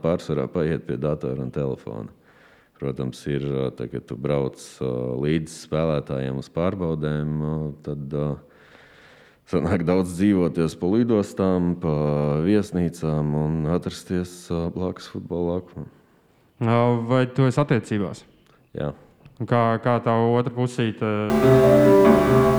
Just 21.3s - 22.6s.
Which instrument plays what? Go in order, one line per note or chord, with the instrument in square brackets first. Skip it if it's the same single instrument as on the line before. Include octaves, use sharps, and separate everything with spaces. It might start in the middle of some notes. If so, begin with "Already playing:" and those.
Already playing: [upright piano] D2 G4
C3
D4
G3
D2
C3